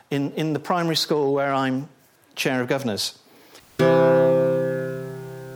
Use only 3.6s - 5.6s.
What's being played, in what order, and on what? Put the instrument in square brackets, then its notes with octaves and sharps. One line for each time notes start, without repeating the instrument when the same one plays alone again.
[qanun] C3 E3